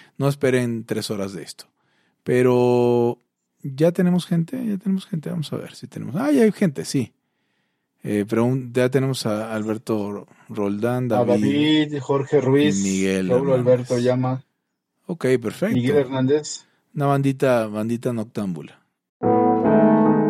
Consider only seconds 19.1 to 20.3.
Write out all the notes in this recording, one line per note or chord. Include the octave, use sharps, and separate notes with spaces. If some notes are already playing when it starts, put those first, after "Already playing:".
A2 F#3 A3 B3
D#3 G#3 A3 B3 D#4
D#3 G#3 B3 D#4